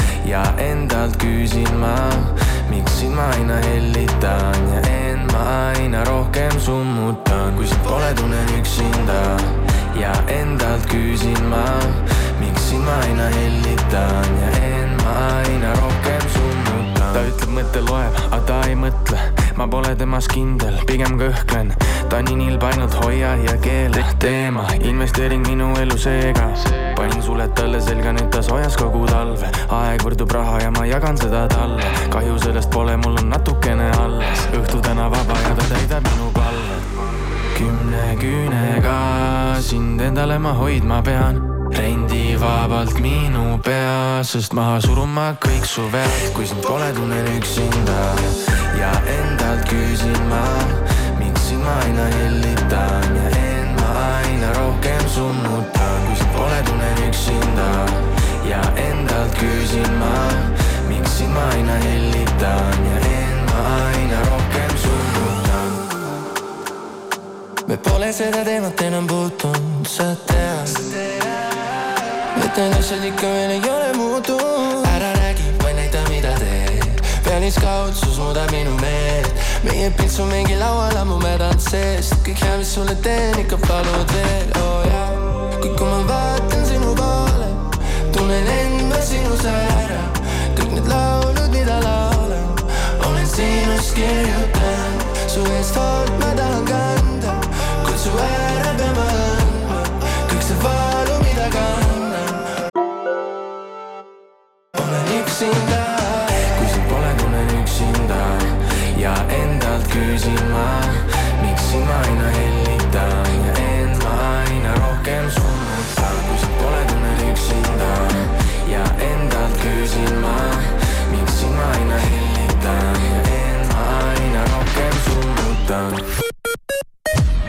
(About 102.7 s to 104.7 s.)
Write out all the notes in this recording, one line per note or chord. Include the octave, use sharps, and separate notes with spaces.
G3 F4 G4 A4 F5
C5